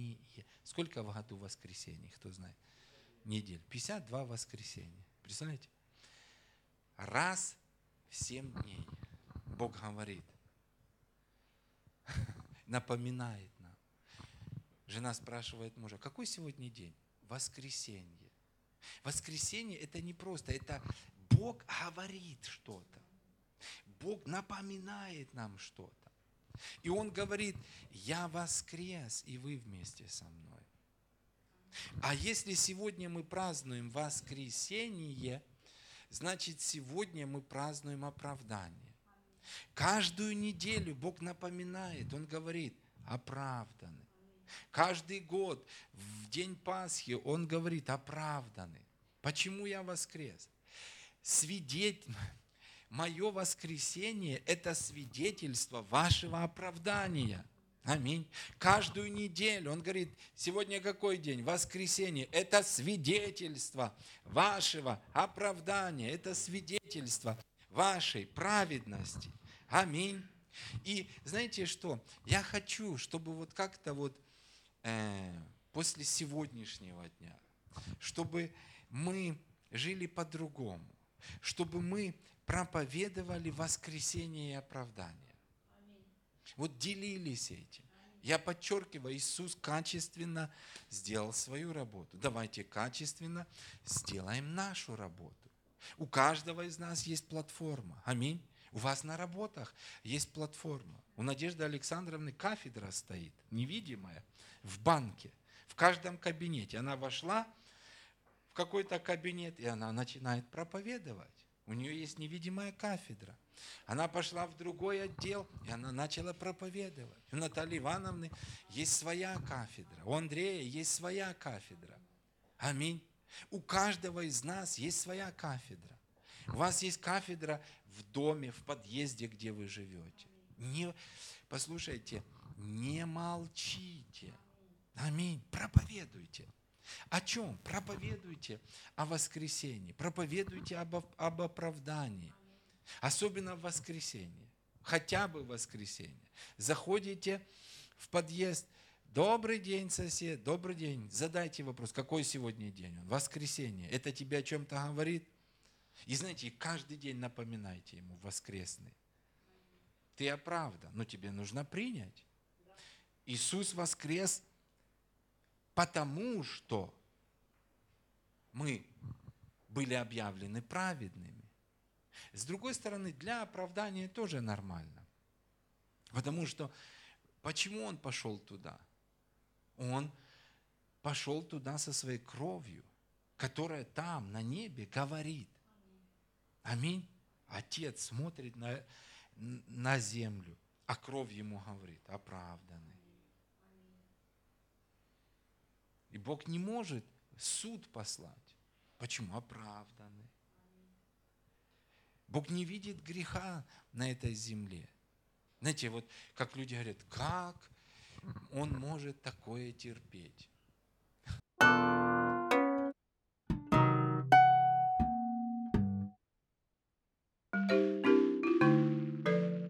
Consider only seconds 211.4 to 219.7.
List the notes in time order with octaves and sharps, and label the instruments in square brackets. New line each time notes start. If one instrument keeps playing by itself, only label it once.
[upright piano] E1 D6 [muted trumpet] F4 [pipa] A4 [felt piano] F#6
[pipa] B3 [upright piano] C#4
[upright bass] D4
[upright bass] C3 E3 [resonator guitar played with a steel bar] D#3 F#3
[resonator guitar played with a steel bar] F#5
[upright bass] A#3 C4
G2 D3
[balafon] G3
D#4 G4 C5 E5
C4 D4 E4 G4 A#4
E4 F4
D3 A3 D#4 E4 C#6
F3 A4 B4 D5